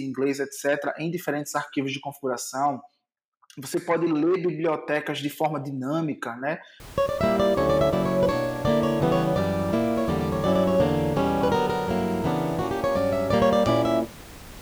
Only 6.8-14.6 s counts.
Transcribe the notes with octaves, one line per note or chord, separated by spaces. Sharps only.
C#5
D5
A#2 G3 A#3 E4 E5
D5
D2 D3 F#3 C#4 E4 C#5
D5
E5
C#3 F#3 A#3 E4 D5
C#5
B4
B2 A#3 D4 C#5
D3 A#3 E4 D5
C#5
C#3 E3 G3 B3
C#5
F#2 E3 G3 D5
A#2 A#3 E4
C#5
E2 D3 G3 A#3 D5
D5
C#5
G2 F#3 C#4 E4 D5
D5
C#5
E2 D3 A#3 D4
E2 B2 G3 C#4
B4
D3 F#3 B3 A#4
A#4
G2 F#3 A#3 E4
C#3 E3 B3 D4
A#2 A#3 C#4 F#4
G4
C#5
G2 F#3 C#4 D5
E5
A#2 G3 A#3 D5
C#5
D5
A#2 A#3 C#4 E4 D5
E5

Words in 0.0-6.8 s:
em inglês, etc., em diferentes arquivos de configuração. Você pode ler bibliotecas de forma dinâmica, né?